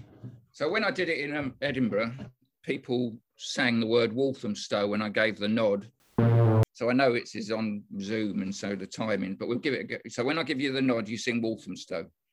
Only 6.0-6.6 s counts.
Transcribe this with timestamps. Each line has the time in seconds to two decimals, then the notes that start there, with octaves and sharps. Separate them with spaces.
6.18 A#2
6.46 A2